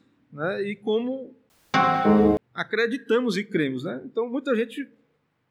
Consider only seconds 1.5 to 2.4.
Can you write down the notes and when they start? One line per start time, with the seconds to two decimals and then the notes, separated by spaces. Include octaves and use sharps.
1.74 C4 F#4
2.05 D#2 G#2 A4